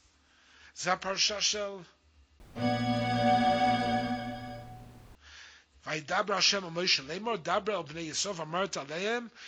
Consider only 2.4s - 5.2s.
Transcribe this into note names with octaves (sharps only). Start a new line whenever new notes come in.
A#1 B3 D5 F#5 G#6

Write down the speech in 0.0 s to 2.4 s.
זה הפרשה של